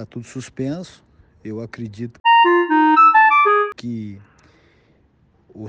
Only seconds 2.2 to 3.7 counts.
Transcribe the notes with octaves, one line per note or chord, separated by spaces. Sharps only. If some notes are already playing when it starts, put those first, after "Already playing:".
A#5
F4
D#4
E6
A5
D6
G#4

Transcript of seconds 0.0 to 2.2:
tudo suspenso. Eu acredito